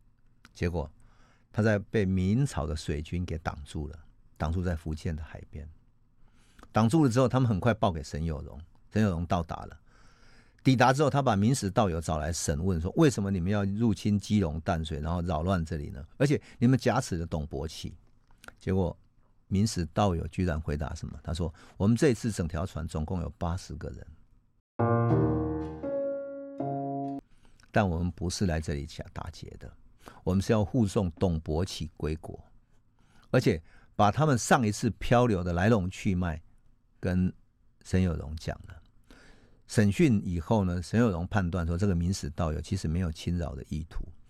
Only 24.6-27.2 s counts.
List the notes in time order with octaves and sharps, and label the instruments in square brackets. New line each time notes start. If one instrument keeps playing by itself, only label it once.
[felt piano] A#2
D#2
C#4
C#3